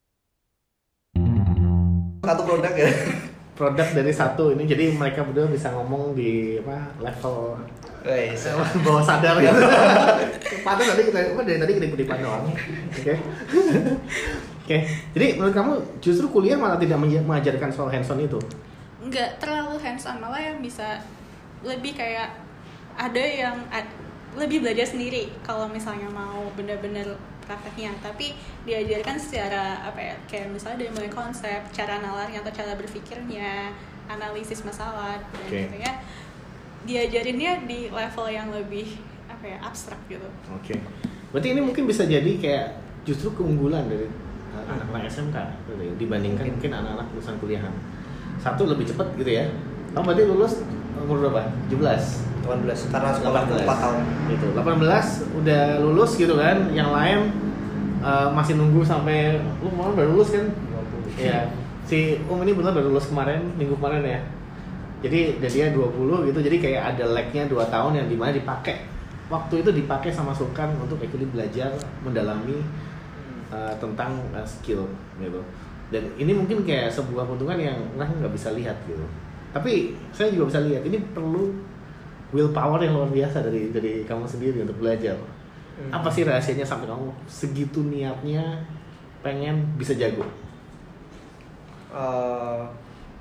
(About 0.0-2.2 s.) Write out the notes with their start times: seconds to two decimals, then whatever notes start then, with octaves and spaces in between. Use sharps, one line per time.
1.16 F2
1.26 A#2
1.36 G2
1.46 F2
1.57 F2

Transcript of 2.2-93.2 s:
satu produk ya produk dari satu ini jadi mereka berdua bisa ngomong di apa level Wes. bawah sadar gitu. Padahal tadi kita apa dari tadi kita ikut doang. Oke. Oke. Jadi menurut kamu justru kuliah malah tidak mengajarkan soal hands on itu? nggak terlalu hands on malah yang bisa lebih kayak ada yang ad- lebih belajar sendiri kalau misalnya mau bener-bener prakteknya tapi diajarkan secara apa ya kayak misalnya dari mulai konsep cara nalarnya atau cara berpikirnya analisis masalah dan Oke. gitu ya diajarinnya di level yang lebih apa ya abstrak gitu Oke. Berarti ini mungkin bisa jadi kayak justru keunggulan dari uh, anak-anak SMK gitu ya, dibandingkan mungkin anak-anak lulusan kuliahan. Satu lebih cepat gitu ya. Kamu berarti lulus umur berapa? 17. 18 karena sekolah 4 tahun Gitu. 18 udah lulus gitu kan. Yang lain uh, masih nunggu sampai lu mau baru lulus kan? Iya. Si Um ini benar baru lulus kemarin, minggu kemarin ya. Jadi dan dia 20 gitu. Jadi kayak ada lag-nya 2 tahun yang di mana dipakai. Waktu itu dipakai sama Sulkan untuk actually belajar mendalami uh, tentang uh, skill gitu. Dan ini mungkin kayak sebuah keuntungan yang orang nggak bisa lihat gitu. Tapi saya juga bisa lihat ini perlu willpower yang luar biasa dari dari kamu sendiri untuk belajar. Hmm. Apa sih rahasianya sampai kamu segitu niatnya pengen bisa jago? Eh,